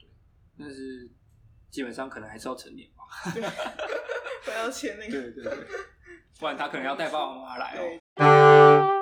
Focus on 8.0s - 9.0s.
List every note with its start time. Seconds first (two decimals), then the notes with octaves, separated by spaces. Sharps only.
8.20 D3 G4